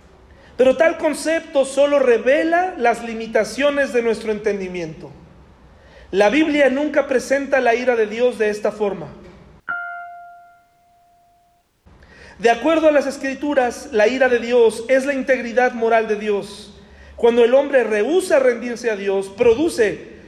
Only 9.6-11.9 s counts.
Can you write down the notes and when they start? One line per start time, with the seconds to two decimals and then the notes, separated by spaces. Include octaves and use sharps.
9.69 F5 F6 F#6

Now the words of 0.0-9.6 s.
Pero tal concepto solo revela las limitaciones de nuestro entendimiento. La Biblia nunca presenta la ira de Dios de esta forma.